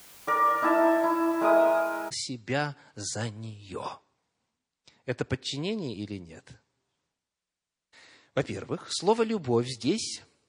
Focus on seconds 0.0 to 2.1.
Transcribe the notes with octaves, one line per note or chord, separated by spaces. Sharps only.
A#4 D5
D#4 E4 E5 A5
E4
G#3 A#4 E5 D#6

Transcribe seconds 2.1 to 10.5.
себя за нее. Это подчинение или нет? Во-первых, слово «любовь» здесь–